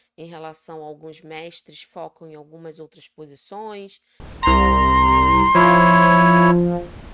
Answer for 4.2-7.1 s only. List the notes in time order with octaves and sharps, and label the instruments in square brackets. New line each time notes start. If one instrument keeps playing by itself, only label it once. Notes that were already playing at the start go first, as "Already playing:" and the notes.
[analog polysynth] C2 A#5 [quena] C6
[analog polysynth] F3 [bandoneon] E4 C#5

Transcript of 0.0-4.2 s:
em relação a alguns mestres focam em algumas outras posições,